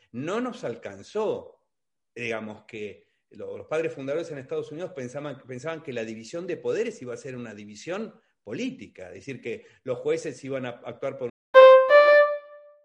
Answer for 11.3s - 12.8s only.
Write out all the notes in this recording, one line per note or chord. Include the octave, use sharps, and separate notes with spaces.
C5
D5